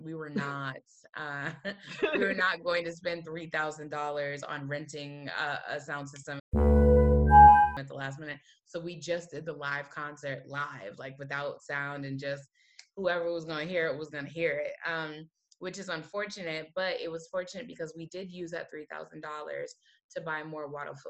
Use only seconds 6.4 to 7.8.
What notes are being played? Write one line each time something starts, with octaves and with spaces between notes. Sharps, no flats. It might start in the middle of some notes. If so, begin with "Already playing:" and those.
D2 B4
G#5 B5 G6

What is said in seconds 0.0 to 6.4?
We were not, uh, we were not going to spend three thousand dollars on renting a, a, sound system